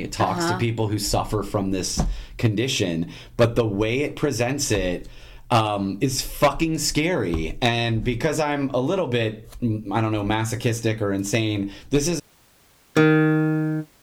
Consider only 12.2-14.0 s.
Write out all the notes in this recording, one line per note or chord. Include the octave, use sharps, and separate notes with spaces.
D#3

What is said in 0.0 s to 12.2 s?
It talks to Uh-huh. people who suffer from this condition, but the way it presents it um, is fucking scary. And because I'm a little bit mm, I don't know masochistic or insane, this is